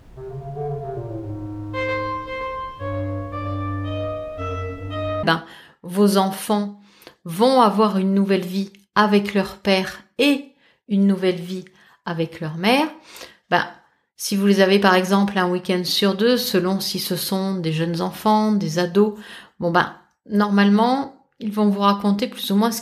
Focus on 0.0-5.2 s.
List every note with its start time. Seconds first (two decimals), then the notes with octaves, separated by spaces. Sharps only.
0.17 C3
0.30 C#3
0.42 C#3
0.56 D3
0.69 C#3
0.83 C3
0.96 A#2
1.08 A2
1.22 G#2
1.74 C5
2.27 C5
2.80 G2 C#5
3.33 G2 D5
3.85 D#5
4.38 F#2 E5
4.55 F#2
4.73 G2
4.91 D#5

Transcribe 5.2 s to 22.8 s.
ben vos enfants vont avoir une nouvelle vie avec leur père et une nouvelle vie avec leur mère, ben si vous les avez par exemple un week-end sur deux, selon si ce sont des jeunes enfants, des ados, bon ben normalement ils vont vous raconter plus ou moins ce